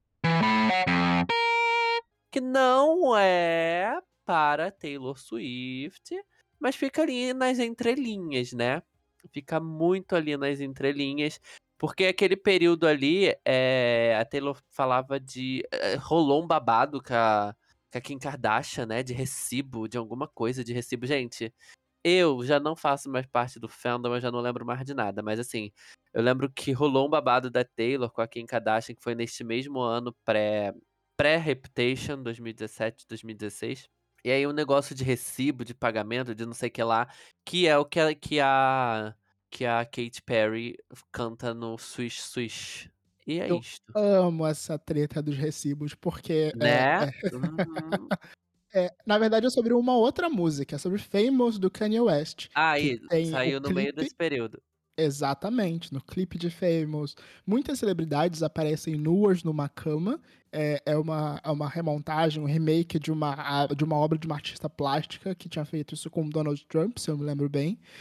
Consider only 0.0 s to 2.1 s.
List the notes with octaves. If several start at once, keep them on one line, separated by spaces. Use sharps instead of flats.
E3
A3 B5
C#5 F#5
F2
A#4